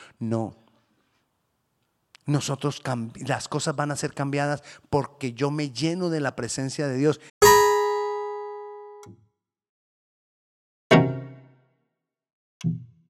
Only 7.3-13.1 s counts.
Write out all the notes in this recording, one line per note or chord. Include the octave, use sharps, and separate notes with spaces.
G#4 A#5 B5
C3 D#3 F#3 C#4 A#4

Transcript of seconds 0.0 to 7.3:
No. Nosotros las cosas van a ser cambiadas porque yo me lleno de la presencia de Dios